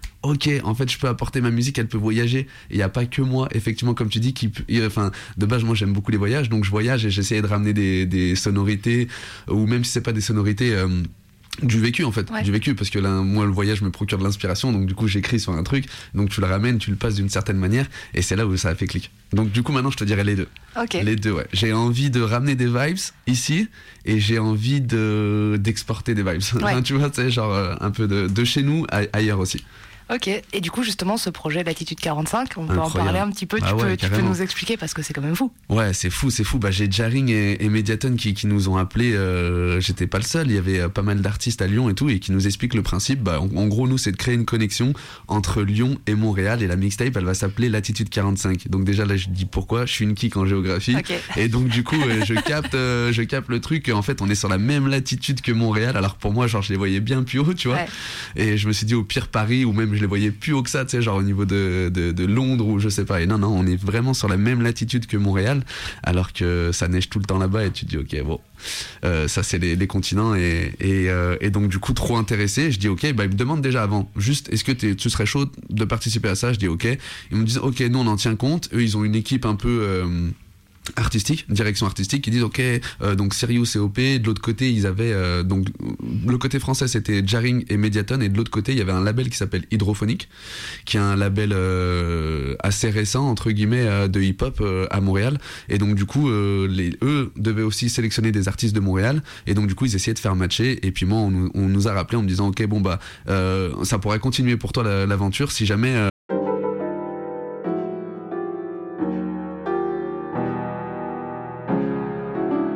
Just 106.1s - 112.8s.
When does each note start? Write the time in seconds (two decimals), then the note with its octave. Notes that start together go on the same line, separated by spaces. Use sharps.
106.29 G2 D#3 G3 A#4 C5
106.46 A4 B4
106.63 A4 B4
106.80 D#4 F4
107.64 A2 F3 G#3 E4 F#4
108.31 F4 G4
108.98 D#2 D#3 F#3
109.66 F4 G4
110.33 E2 B2 G3
111.68 C#2 C#3 F3 G#3
112.35 E4 F#4
112.51 D4 E4